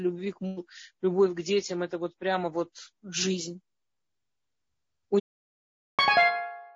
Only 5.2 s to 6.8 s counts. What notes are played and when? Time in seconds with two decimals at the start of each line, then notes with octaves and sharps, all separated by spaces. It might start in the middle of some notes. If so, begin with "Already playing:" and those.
5.99 C#6
6.08 G#5
6.17 F5